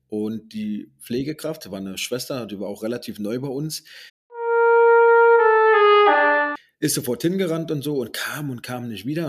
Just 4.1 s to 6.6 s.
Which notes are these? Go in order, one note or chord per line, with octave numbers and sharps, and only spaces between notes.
A#4
A4
G#4
D4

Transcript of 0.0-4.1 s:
Und die Pflegekraft, war eine Schwester, die war auch relativ neu bei uns,